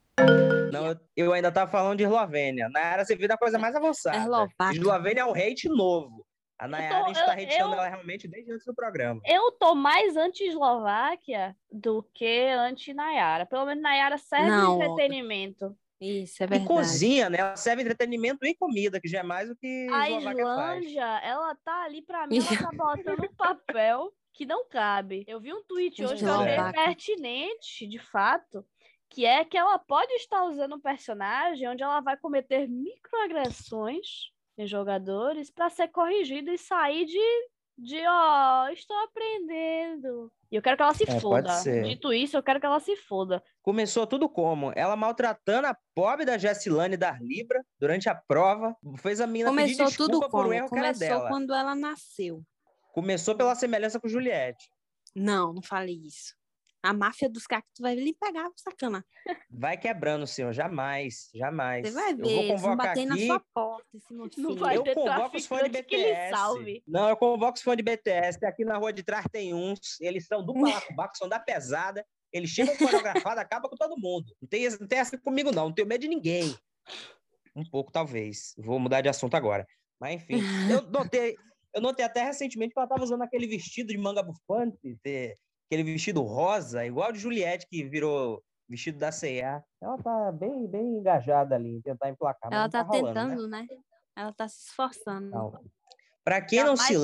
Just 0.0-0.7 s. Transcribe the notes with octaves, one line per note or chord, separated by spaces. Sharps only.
D#3 G3 C4 C5
A#4
C5
A#4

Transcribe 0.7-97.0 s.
Não, eu, ainda tava falando de Eslovênia. Nayara Azevedo é a coisa mais avançada. Eslovaca. Eslovênia é um hate novo. A Nayara, a gente eu- tá hateando eu- ela realmente desde antes do programa. Eu tô mais anti-Eslováquia do que anti-Nayara. Pelo menos Nayara serve Não, de entretenimento. Isso, é E verdade. cozinha, né? Ela serve entretenimento e comida, que já é mais do que A Eslováquia faz. Islândia, ela tá ali pra mim, ela tá botando um papel que não cabe. Eu vi um tweet hoje que eu achei pertinente, de fato, que é que ela pode estar usando um personagem onde ela vai cometer microagressões em jogadores pra ser corrigida e sair de, de ó, estou aprendendo. E eu quero que ela se É, foda. Dito isso, eu quero que ela se foda. Começou tudo como? Ela maltratando a pobre da Jessilane da Libra durante a prova. Fez a mina pedir Começou desculpa tudo por um como? erro que era Começou dela. quando ela nasceu. Começou pela semelhança com Juliette. Não, não falei isso. A máfia dos cactos vai vir pegar, sacana. Vai quebrando, senhor. Jamais, jamais. Você vai Eu vou ver, eles vão convocar bater na aqui. sua porta, esse mocinho. Não vai eu ter convoco os fãs de lhe BTS. salve. Não, eu convoco os fãs de BTS. Aqui na rua de trás tem uns. Eles são do balacobaco, são da pesada. Eles chegam coreografados, acabam com todo mundo. Não tem, não tem essa comigo, não. Não tenho medo de ninguém. Um pouco, talvez. Vou mudar de assunto agora. Mas, enfim. Eu notei, eu notei até recentemente que ela estava usando aquele vestido de manga bufante. de- aquele vestido rosa, igual de Juliette, que virou vestido da C&A. Ela tá bem, bem engajada ali em tentar emplacar. Ela não tá rolando, né? tentando, né? Ela tá se esforçando. Para quem não Jamais se será.